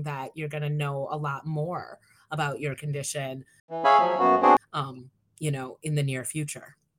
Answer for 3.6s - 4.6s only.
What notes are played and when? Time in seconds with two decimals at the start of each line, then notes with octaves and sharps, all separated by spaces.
3.70 E3
3.84 G#4 C#5 E5 F5 G#5 B5
4.00 F3 F#3
4.19 F#2 A#3 B3 F#4
4.42 B3 C4 D4 F#4 G#4 C5